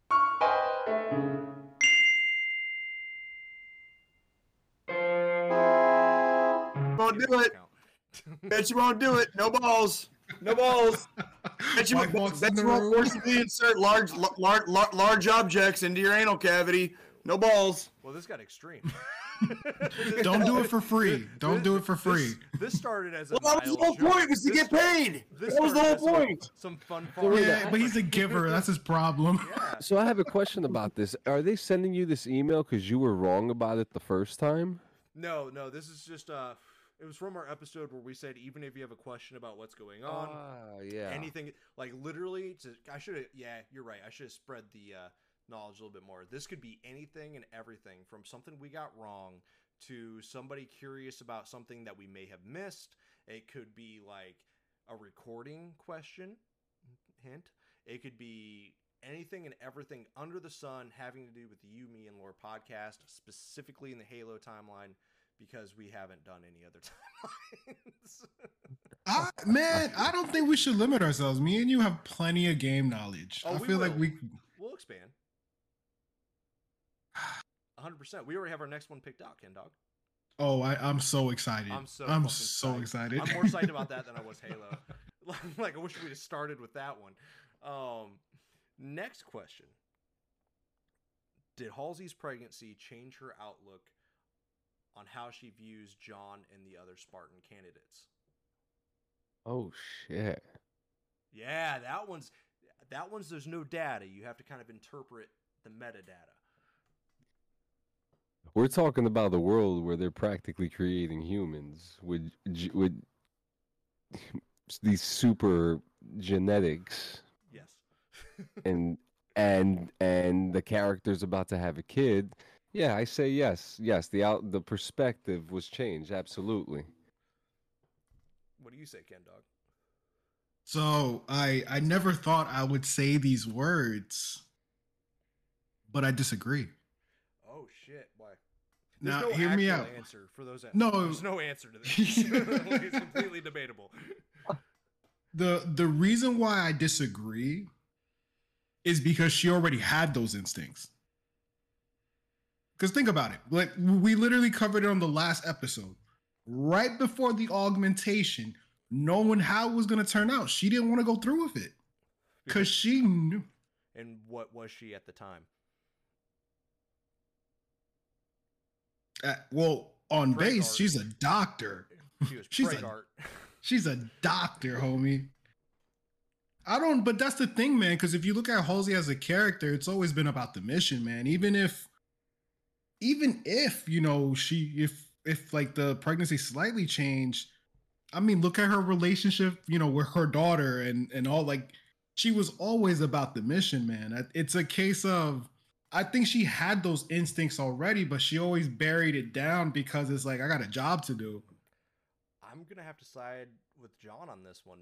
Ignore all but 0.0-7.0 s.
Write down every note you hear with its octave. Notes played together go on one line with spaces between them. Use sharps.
C#6 F6
B4 C5 D#5 G5 G#5
A3
C#3
C7 F7
F4 C5
C4 E4 G#4
C#3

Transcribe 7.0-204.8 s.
won't do Gmail it. account. bet you won't do it. No balls. No balls. Bet you, White bet, bet you won't forcibly insert large, large, large objects into your anal cavity. No balls. Well, this got extreme. Don't do it for free. Don't do it for free. This, this started as a Well, that was the whole joke. point. Was to This- get paid. This That was the whole as some- point. Some, fun fun. Yeah, but he's a giver. That's his problem. Yeah. So I have a question about this. Are they sending you this email because you were wrong about it the first time? No, no, this is just uh it was from our episode where we said even if you have a question about what's going on, Ah, yeah. anything like literally to I should have yeah, you're right. I should have spread the uh knowledge a little bit more. This could be anything and everything from something we got wrong to somebody curious about something that we may have missed. It could be like a recording question hint. It could be anything and everything under the sun having to do with the You, Me, and Lore podcast, specifically in the Halo timeline, because we haven't done any other timelines. I, man, I don't think we should limit ourselves. Me and you have plenty of game knowledge. Oh, I feel like we. we'll expand. 100%. We already have our next one picked out, Ken Dog. Oh, I, I'm so excited. I'm so I'm so psyched. excited. I'm more excited about that than I was Halo. like I wish we'd have started with that one. Um, next question: Did Halsey's pregnancy change her outlook on how she views John and the other Spartan candidates? Oh shit. Yeah, that one's that one's. There's no data. You have to kind of interpret the metadata. We're talking about the world where they're practically creating humans with with these super genetics Yes. and and and the character's about to have a kid. Yeah, I say yes. Yes, the out the perspective was changed absolutely. What do you say, Ken Dog? so I I never thought I would say these words, but I disagree. Oh shit! Why? Now, no hear me out. Answer for those. No. there's no answer to this. it's completely debatable. the The reason why I disagree is because she already had those instincts. Because think about it, like we literally covered it on the last episode, right before the augmentation, knowing how it was going to turn out. She didn't want to go through with it because she knew. And what was she at the time? Uh, well, on base, art. she's a doctor. She was She's a- Pregart. She's a doctor, homie. I don't, but that's the thing, man. Because if you look at Halsey as a character, it's always been about the mission, man. Even if, even if you know she if if like the pregnancy slightly changed, I mean, look at her relationship, you know, with her daughter and and all. Like she was always about the mission, man. It's a case of I think she had those instincts already, but she always buried it down because it's like I got a job to do. I'm gonna have to side with John on this one,